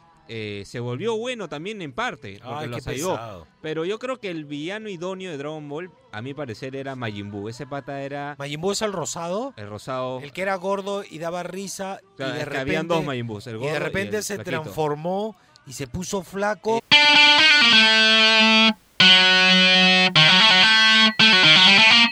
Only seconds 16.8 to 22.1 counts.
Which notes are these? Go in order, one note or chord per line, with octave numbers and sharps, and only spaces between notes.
D4
D4
D#4
D4
A#3
A3
F#3
D#3
F#3
A3
F#3
A3
A3
F#3
D#3
F#3
G3
A3
A#3